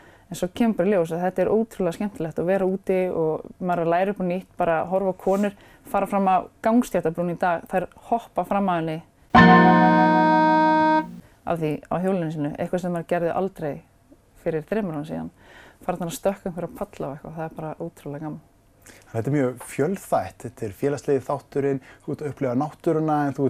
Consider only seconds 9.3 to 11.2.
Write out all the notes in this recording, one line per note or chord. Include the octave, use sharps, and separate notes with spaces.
F3 G3 A#3 D#4 F#5 C6 A6